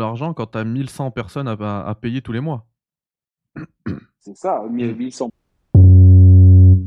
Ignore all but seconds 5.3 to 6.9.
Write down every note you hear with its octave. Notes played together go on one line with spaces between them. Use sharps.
F#2